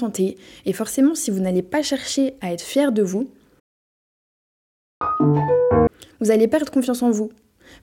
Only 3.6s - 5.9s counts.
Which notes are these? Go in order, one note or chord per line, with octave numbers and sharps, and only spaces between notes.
D#6
D3
A5
B4
D#2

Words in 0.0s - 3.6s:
tenter, et forcément si vous n'allez pas chercher à être fier de vous,